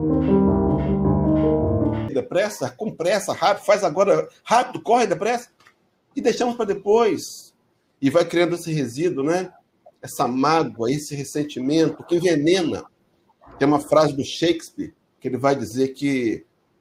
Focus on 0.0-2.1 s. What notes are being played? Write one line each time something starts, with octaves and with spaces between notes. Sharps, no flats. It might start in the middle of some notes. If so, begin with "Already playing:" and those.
Already playing: D#2
C4
G3
C2
D2
G3
D2
D#4
A#3
A2
D4